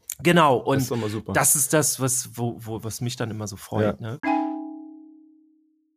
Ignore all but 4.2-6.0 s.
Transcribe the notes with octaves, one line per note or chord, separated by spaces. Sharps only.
C#4 D#4 E5 G5 G#5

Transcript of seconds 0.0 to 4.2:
Genau. Das Und ist mal super. das ist das, was, wo, wo, was mich dann immer so freut, ne?